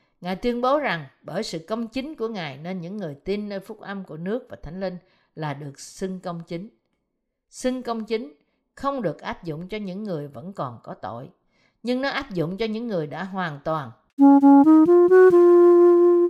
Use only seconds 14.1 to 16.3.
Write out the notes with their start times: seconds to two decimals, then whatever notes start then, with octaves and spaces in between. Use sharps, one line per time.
14.19 C#4
14.42 C#4
14.65 D#4
14.87 F4
15.09 F#4
15.31 F4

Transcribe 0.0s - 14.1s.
Ngài tuyên bố rằng bởi sự công chính của Ngài nên những người tin nơi phúc âm của nước và thánh linh là được xưng công chính. Xưng công chính không được áp dụng cho những người vẫn còn có tội, nhưng nó áp dụng cho những người đã hoàn toàn